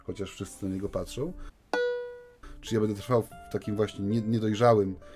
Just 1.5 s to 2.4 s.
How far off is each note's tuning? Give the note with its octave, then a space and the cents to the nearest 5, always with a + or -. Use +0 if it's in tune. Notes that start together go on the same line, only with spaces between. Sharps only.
B4 -25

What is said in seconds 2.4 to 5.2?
Czy ja będę trwał w takim właśnie niedojrzałym